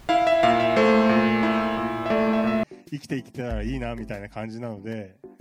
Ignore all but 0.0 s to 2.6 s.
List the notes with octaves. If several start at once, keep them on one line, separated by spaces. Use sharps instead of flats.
E4 F5
E5
A#2 F5
E5
A3 C5
A#2
E4
A#2
E5
A3 D5
E5
A#2 E5